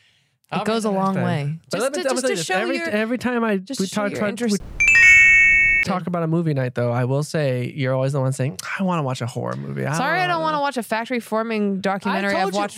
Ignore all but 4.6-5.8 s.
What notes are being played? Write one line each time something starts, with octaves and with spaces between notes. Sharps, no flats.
D7
E7
A#6
C#7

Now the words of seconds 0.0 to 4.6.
I'll it goes a long way. But Just let me- to, let me just tell to you this, show every, your, every time I just we to show talk, you're talk we interested.